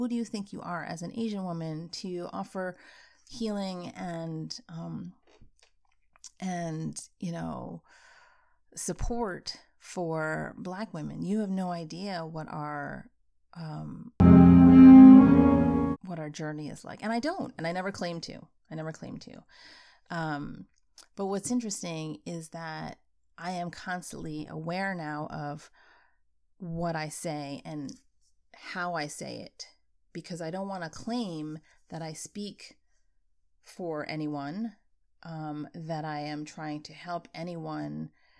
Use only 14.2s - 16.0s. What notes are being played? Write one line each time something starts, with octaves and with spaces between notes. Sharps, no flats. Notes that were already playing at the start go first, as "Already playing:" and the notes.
Already playing: F2 C3 G#3 C4
G#3 C4
E2 C#3 A#3 C#4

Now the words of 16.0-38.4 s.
what our journey is like. And I don't, and I never claim to. I never claim to. Um, but what's interesting is that I am constantly aware now of what I say and how I say it because I don't want to claim that I speak for anyone, um, that I am trying to help anyone